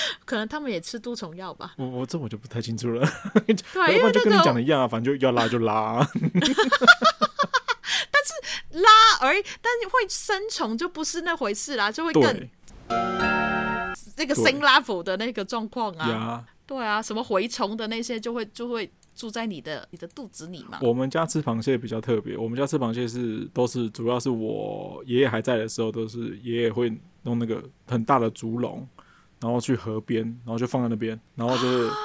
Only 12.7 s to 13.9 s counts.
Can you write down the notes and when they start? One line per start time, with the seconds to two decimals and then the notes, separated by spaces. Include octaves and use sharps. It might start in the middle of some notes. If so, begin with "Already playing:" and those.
12.90 A#2 F#3 F5 G5 E6
13.20 D2 F5 A#5 F6 G#6 E7